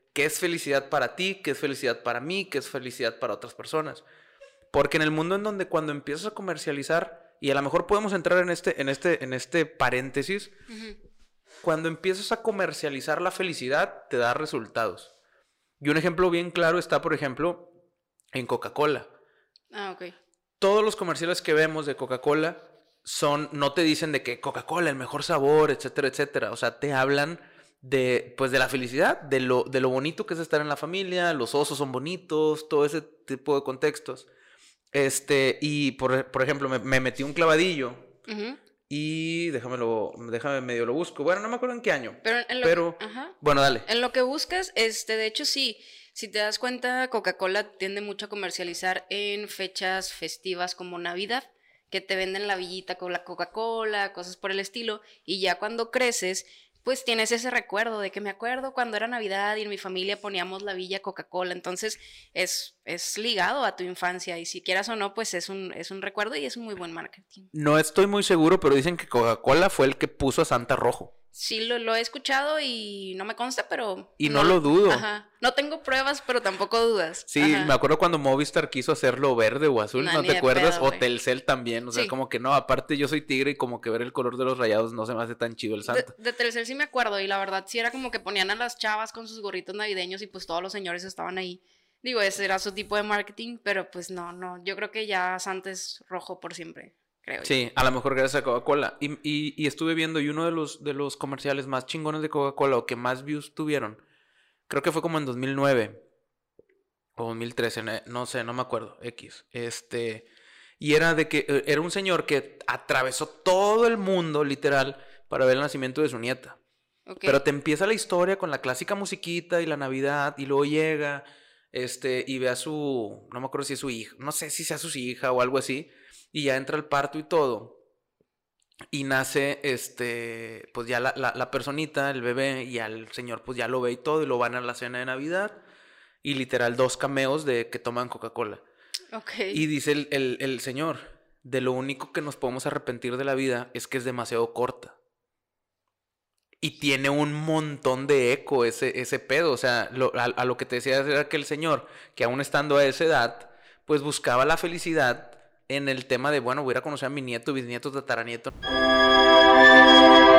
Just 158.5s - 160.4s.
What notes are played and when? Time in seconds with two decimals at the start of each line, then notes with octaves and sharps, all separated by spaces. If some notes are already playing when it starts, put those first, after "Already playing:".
158.67 C4 E4 G4 G#6
159.57 A6
159.87 G#6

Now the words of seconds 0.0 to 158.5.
qué es felicidad para ti, qué es felicidad para mí, qué es felicidad para otras personas. Porque en el mundo en donde cuando empiezas a comercializar, y a lo mejor podemos entrar en este, en este, en este paréntesis, cuando empiezas a comercializar la felicidad, te da resultados. Y un ejemplo bien claro está, por ejemplo, en Coca-Cola. Ah, ok. Todos los comerciales que vemos de Coca-Cola son, no te dicen de que Coca-Cola, el mejor sabor, etcétera, etcétera. O sea, te hablan de, pues, de la felicidad, de lo, de lo bonito que es estar en la familia, los osos son bonitos, todo ese tipo de contextos. Este, y por, por ejemplo, me, metí un clavadillo y déjamelo, déjame medio lo busco. Bueno, no me acuerdo en qué año. Pero, en lo pero bueno, dale. En lo que buscas, este, de hecho, sí. Si te das cuenta, Coca-Cola tiende mucho a comercializar en fechas festivas como Navidad que te venden la villita con la Coca-Cola, cosas por el estilo, y ya cuando creces, pues tienes ese recuerdo de que me acuerdo cuando era Navidad y en mi familia poníamos la villa Coca-Cola, entonces es, es ligado a tu infancia y si quieras o no, pues es un, es un recuerdo y es un muy buen marketing. No estoy muy seguro, pero dicen que Coca-Cola fue el que puso a Santa Rojo. Sí, lo, he escuchado y no me consta, pero... Y no, lo dudo. Ajá. No tengo pruebas, pero tampoco dudas. Sí, me acuerdo cuando Movistar quiso hacerlo verde o azul, ¿no, te acuerdas? o Telcel también, o sea, como que no, aparte yo soy tigre y como que ver el color de los rayados no se me hace tan chido el santo. De, de, Telcel sí me acuerdo y la verdad sí era como que ponían a las chavas con sus gorritos navideños y pues todos los señores estaban ahí. Digo, ese era su tipo de marketing, pero pues no, no, yo creo que ya Santa es rojo por siempre sí, a lo mejor gracias a Coca-Cola. Y, estuve viendo, y uno de los, de los comerciales más chingones de Coca-Cola o que más views tuvieron, creo que fue como en 2009 o 2013, no sé, no me acuerdo, X. Este, y era de que eh, era un señor que atravesó todo el mundo, literal, para ver el nacimiento de su nieta. Pero te empieza la historia con la clásica musiquita y la Navidad, y luego llega, este, y ve a su, no me acuerdo si es su hija, no sé si sea su hija o algo así y ya entra el parto y todo. Y nace, este, pues ya la, la, personita, el bebé, y al señor pues ya lo ve y todo, y lo van a la cena de Navidad. Y literal dos cameos de que toman Coca-Cola. Y dice el, el, el, señor, de lo único que nos podemos arrepentir de la vida es que es demasiado corta. Y tiene un montón de eco ese, ese pedo. O sea, a, a, lo que te decía era que el señor, que aún estando a esa edad, pues buscaba la felicidad en el tema de, bueno, voy a ir a conocer a mi nieto, bisnieto, tataranieto,